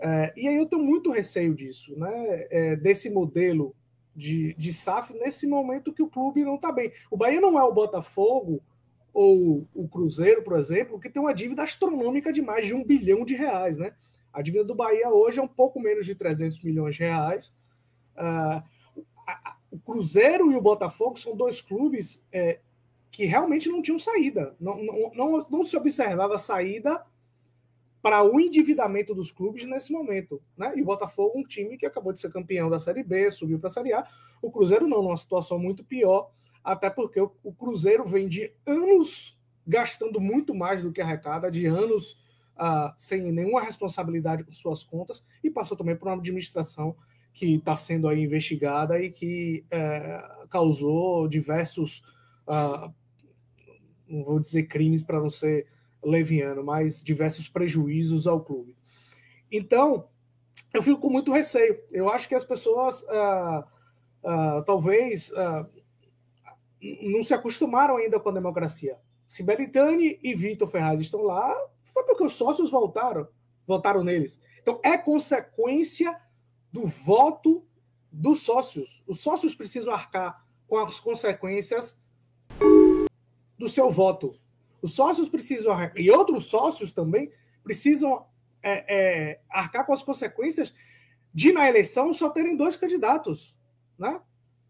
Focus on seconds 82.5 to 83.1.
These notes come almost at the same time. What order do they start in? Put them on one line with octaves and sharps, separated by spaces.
G#4 D#4 F#4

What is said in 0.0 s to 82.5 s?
É, e aí eu tenho muito receio disso, né? É, desse modelo de, de SAF nesse momento que o clube não está bem. O Bahia não é o Botafogo ou o Cruzeiro, por exemplo, que tem uma dívida astronômica de mais de um bilhão de reais. Né? A dívida do Bahia hoje é um pouco menos de 300 milhões de reais. Uh, o Cruzeiro e o Botafogo são dois clubes é, que realmente não tinham saída. Não, não, não, não se observava saída para o endividamento dos clubes nesse momento. Né? E o Botafogo, um time que acabou de ser campeão da Série B, subiu para a Série A. O Cruzeiro não, numa situação muito pior, até porque o, Cruzeiro vem de anos gastando muito mais do que arrecada, de anos uh, sem nenhuma responsabilidade com suas contas, e passou também por uma administração que está sendo aí investigada e que é, causou diversos, uh, não vou dizer crimes para não ser leviano, mas diversos prejuízos ao clube. Então, eu fico com muito receio. Eu acho que as pessoas uh, talvez não se acostumaram ainda com a democracia. Se Belitani e Vitor Ferraz estão lá, Foi porque os sócios voltaram, votaram neles. Então é consequência do voto dos sócios. Os sócios precisam arcar com as consequências